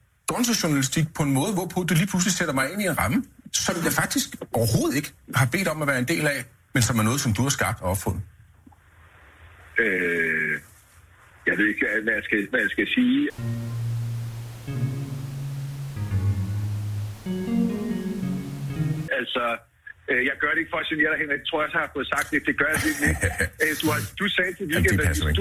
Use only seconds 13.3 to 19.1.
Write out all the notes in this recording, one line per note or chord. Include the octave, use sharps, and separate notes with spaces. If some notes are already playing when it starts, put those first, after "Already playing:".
A#2
C#3
A#2
C#3
G#2
F#2
G#2
F#3
A#3
G#3
F#3
C#3
C#3
D#3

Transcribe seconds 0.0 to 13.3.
gonzo-journalistik på en måde, hvorpå du lige pludselig sætter mig ind i en ramme, som jeg faktisk overhovedet ikke har bedt om at være en del af, men som er noget, som du har skabt og opfundet. Øh, jeg ved ikke, hvad jeg skal, hvad jeg skal sige.